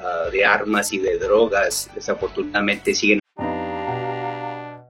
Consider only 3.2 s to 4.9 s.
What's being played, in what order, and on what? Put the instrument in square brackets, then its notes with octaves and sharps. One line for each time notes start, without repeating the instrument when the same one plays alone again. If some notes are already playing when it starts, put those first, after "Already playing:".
[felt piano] F2 B3 D#4 [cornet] D4 [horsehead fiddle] G4 [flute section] F5 A#5
[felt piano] B2 F#5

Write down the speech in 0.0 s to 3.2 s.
uh, de armas y de drogas, desafortunadamente siguen